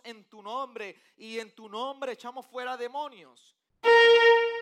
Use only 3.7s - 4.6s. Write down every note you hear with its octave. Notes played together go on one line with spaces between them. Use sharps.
A#4